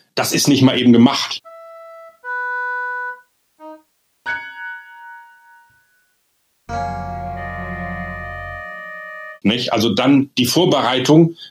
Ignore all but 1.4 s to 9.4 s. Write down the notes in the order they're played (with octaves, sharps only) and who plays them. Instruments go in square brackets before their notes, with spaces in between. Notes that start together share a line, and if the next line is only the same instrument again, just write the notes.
[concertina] E5
B4
D#4
[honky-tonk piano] A#5 F#6 G#6 C#7
[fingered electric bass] F1 F2 C#3 [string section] F3 F#3 [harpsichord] A#3 C#4
[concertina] D5 D#5